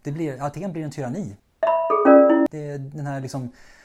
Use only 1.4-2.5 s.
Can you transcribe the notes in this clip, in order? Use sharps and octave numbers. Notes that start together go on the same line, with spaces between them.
E5 B5
G#4 A4
C#4 F4 A#4 D5
E4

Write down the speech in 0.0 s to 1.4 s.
Det blir, Aten blir en tyranni.